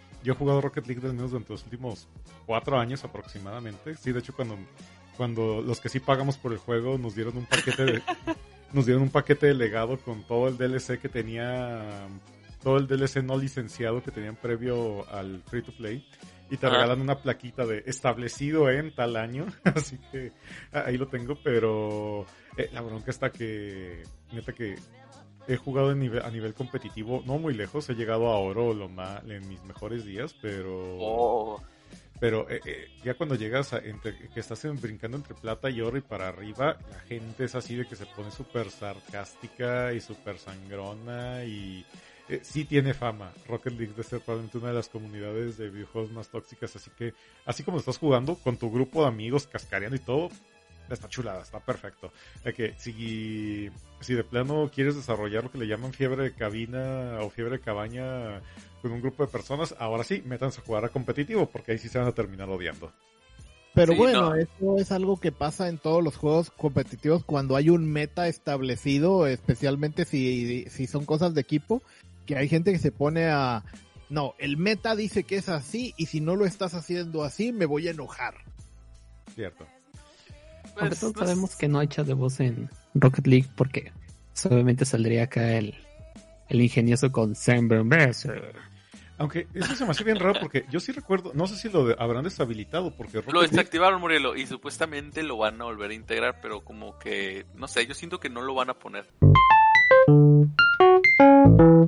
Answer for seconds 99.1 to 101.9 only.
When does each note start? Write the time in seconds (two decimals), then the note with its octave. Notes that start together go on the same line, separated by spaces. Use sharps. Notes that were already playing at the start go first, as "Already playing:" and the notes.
99.22 G1
99.35 C6
99.50 A5
99.75 B6
99.91 C5
100.08 D3
100.59 F6
100.80 F#4
101.04 C7
101.20 C#4
101.45 A1
101.59 E3